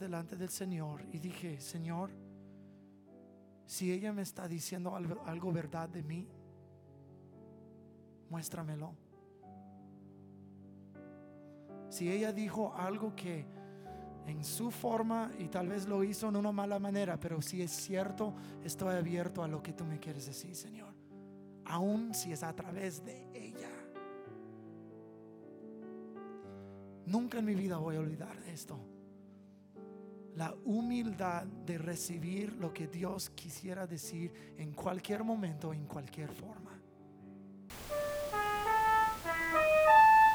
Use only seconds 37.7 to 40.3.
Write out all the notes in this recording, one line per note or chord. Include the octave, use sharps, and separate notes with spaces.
D5
G#4
A4
E4
D#5
A5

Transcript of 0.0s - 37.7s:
delante del Señor y dije, Señor, si ella me está diciendo algo, algo verdad de mí, muéstramelo. Si ella dijo algo que en su forma y tal vez lo hizo en una mala manera, pero si es cierto, estoy abierto a lo que tú me quieres decir, Señor aun si es a través de ella. Nunca en mi vida voy a olvidar esto. La humildad de recibir lo que Dios quisiera decir en cualquier momento, en cualquier forma.